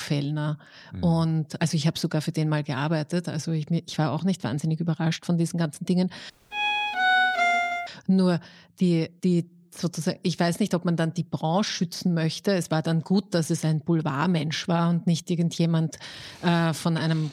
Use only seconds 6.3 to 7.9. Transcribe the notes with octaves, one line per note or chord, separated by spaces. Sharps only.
G#5
F#5
F5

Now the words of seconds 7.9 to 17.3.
Nur die, die sozusagen, ich weiß nicht, ob man dann die Branche schützen möchte. Es war dann gut, dass es ein Boulevardmensch war und nicht irgendjemand äh, von einem